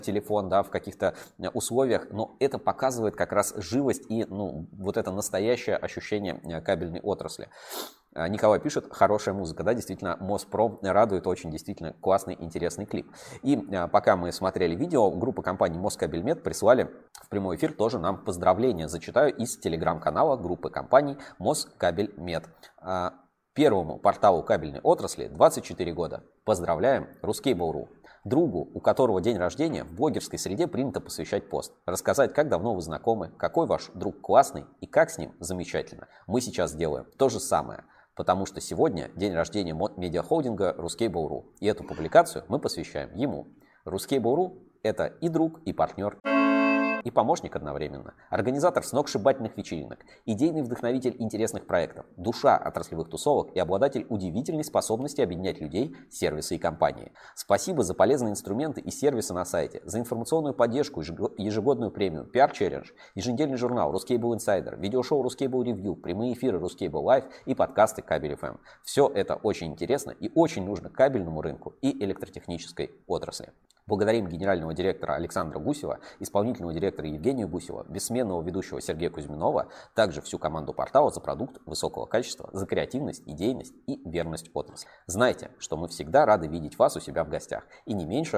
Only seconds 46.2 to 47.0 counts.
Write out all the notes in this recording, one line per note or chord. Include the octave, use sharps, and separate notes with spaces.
A3 C#4 C5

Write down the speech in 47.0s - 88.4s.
и помощник одновременно. Организатор сногсшибательных вечеринок, идейный вдохновитель интересных проектов, душа отраслевых тусовок и обладатель удивительной способности объединять людей, сервисы и компании. Спасибо за полезные инструменты и сервисы на сайте, за информационную поддержку, ежегодную премию, пиар-челлендж, еженедельный журнал Ruscable Insider, видеошоу Ruscable Review, прямые эфиры Ruscable Live и подкасты Кабель FM. Все это очень интересно и очень нужно кабельному рынку и электротехнической отрасли. Благодарим генерального директора Александра Гусева, исполнительного директора Евгения Гусева, бессменного ведущего Сергея Кузьминова, также всю команду портала за продукт высокого качества, за креативность, идейность и верность отрасли. Знайте, что мы всегда рады видеть вас у себя в гостях и не меньше